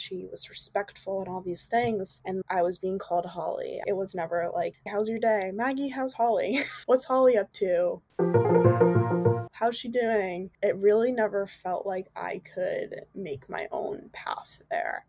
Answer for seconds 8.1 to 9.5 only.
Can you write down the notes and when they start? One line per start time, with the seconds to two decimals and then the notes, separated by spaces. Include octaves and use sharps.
8.19 F3 G4
8.34 A#2 A#4
8.45 G#4
8.49 F3
8.55 A#4
8.64 A#2 C5
8.80 F3 A#4
8.95 A#2
9.10 F3
9.25 A#2 A#4